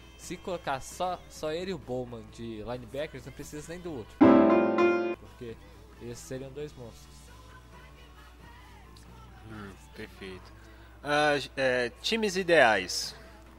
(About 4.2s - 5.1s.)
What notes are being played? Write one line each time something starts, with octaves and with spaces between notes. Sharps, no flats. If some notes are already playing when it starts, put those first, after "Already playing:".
A2 G3 C4 E4
F4
F4